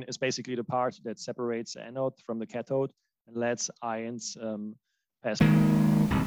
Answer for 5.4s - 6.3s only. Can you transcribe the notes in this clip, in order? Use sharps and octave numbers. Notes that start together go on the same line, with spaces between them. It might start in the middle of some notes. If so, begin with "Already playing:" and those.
D#3 G#3 A#3
D1 C2